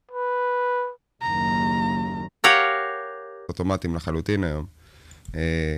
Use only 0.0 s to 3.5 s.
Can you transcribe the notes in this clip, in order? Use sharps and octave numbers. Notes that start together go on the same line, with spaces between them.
B4
F#1 D#2 A#5
G4 A#4 C#5 F5 F#5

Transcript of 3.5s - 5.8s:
אוטומטיים לחלוטין היום. אה,